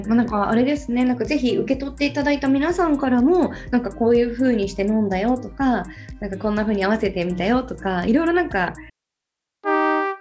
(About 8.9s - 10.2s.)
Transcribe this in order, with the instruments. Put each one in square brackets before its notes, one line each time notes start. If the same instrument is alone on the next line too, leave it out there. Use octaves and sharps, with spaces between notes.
[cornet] D#4 [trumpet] G4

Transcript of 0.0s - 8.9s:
まあ、なんかあれですね。なんかぜひ受け取っていただいた皆さんからも、なんかこういう風にして飲んだよとか、なんかこんな風に合わせてみたよとか、いろいろなんか